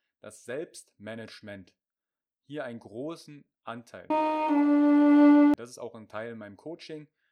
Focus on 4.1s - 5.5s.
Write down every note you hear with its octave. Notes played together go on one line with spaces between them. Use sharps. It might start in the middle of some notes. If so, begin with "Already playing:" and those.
Already playing: D#4
D4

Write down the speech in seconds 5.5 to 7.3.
Das ist auch ein Teil in meinem Coaching,